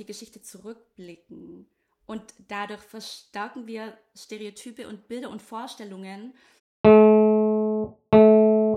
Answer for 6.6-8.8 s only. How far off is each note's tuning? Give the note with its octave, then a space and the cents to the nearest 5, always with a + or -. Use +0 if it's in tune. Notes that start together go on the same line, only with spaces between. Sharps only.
A3 -40
A3 -25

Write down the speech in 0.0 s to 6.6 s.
Geschichte zurückblicken und dadurch verstärken wir Stereotype und Bilder und Vorstellungen,